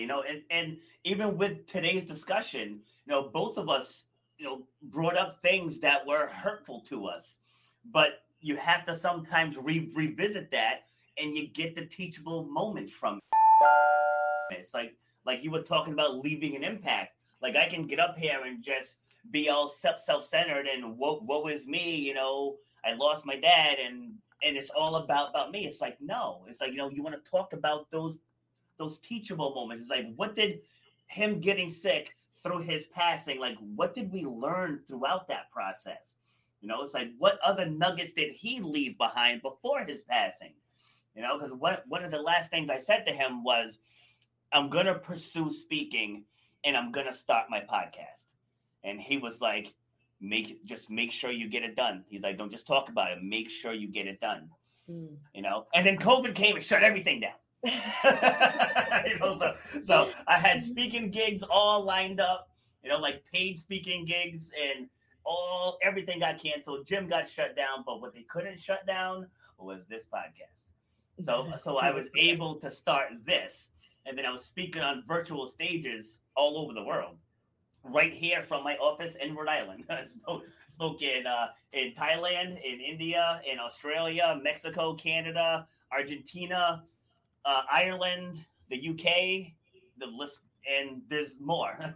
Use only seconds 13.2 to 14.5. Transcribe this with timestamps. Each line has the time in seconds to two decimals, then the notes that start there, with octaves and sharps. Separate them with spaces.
13.33 A5
13.61 D5 F#5 F6